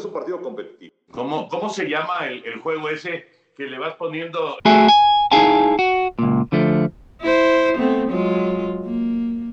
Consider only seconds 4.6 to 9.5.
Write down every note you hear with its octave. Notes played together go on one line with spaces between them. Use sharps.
A3 F#4 G#4 A4 E5 G#5
G#5
D#4 E4 G#4 F5 G#5 A5
F#4
C#2 A#2
D3 F3 A3
E4 C5
A3 B3 C4
F#3 G#3 F4
A#3